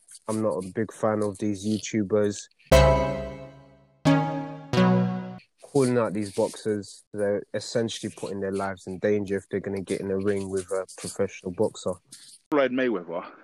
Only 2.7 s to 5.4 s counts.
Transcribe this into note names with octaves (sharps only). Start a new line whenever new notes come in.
C2 C#3 C5 E5 B5 C#7
D#3 C#4
B2 F#3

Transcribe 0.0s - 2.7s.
i'm not a big fan of these youtubers